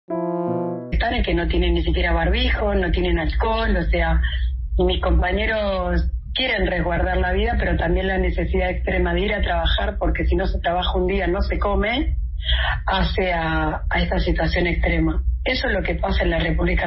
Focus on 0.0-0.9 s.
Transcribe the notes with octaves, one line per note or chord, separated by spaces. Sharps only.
F3 E4
B2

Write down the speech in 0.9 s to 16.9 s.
están es que no tienen ni siquiera barbijo, no tienen alcohol, o sea, mis compañeros quieren resguardar la vida, pero también la necesidad extrema de ir a trabajar, porque si no se trabaja un día no se come, hace a, a esta situación extrema. Eso es lo que pasa en la República